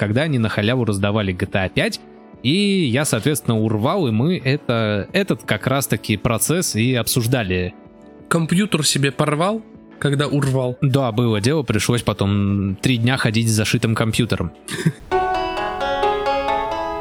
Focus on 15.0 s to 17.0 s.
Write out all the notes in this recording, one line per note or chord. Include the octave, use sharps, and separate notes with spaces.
A3 F#4
E4
G#3
C#4
G#3 G#4
C#4
A3
E4